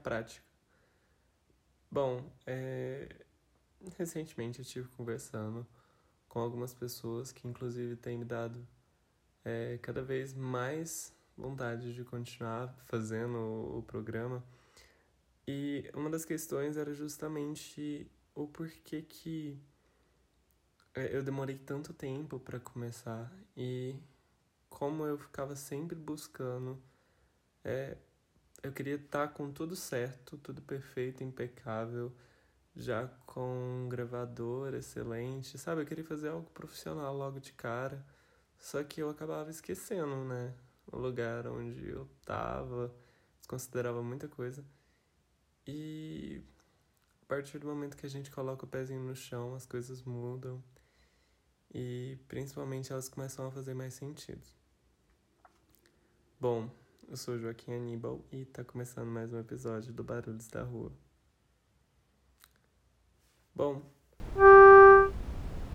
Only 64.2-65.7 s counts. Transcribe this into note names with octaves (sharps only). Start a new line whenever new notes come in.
G4